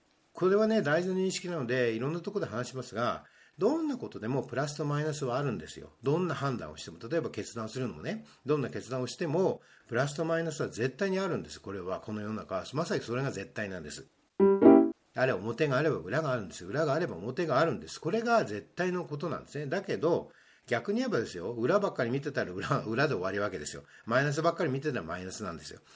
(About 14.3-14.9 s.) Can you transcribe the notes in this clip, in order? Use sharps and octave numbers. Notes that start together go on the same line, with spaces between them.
G3
A#3 C#4 E4 G4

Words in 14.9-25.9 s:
あれ表があれば裏があるんですよ裏があれば表があるんです。これが絶対のことなんですね。だけど、逆に言えばですよ、裏ばっかり見てたら裏裏で終わりわけですよ。マイナスばっかり見てたらマイナスなんですよ。